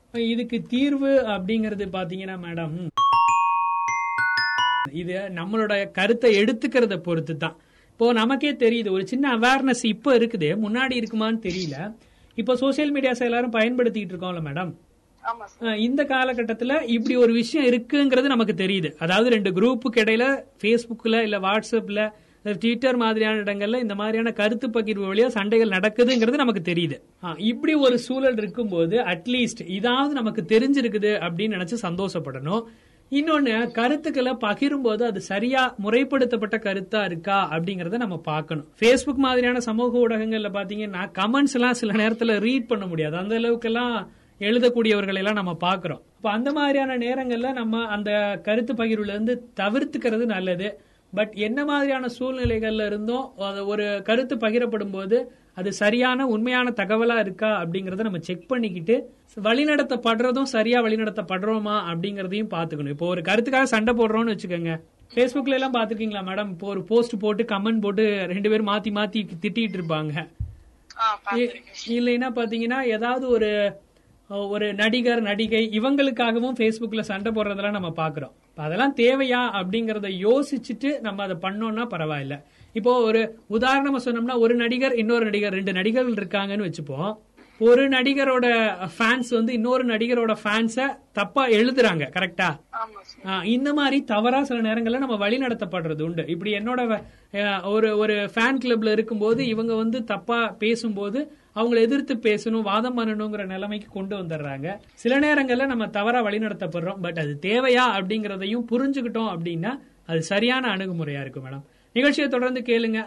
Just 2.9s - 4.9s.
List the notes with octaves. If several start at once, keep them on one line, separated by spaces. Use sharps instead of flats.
C#6
A#5
D#7
C7
F#6
A6
B5